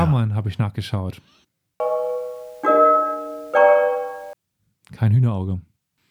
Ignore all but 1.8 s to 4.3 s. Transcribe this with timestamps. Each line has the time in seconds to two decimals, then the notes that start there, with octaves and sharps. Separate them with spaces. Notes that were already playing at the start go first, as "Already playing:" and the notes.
Already playing: B4 D#5 G#5 C#6
2.63 D4 F#4 A#4 D#5
3.54 B4 D5 G5 A#5 C#6